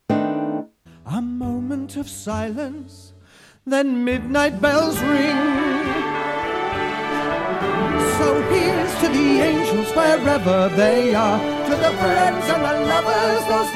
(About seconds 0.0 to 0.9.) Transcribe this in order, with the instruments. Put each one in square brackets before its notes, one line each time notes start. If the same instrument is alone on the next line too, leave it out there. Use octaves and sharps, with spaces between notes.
[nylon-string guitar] D#3 A3 B3 C4 D4 D#4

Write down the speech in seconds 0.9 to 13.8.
A moment of silence, then midnight bells ring. So here's to the angels wherever they are, to the friends and the lovers, those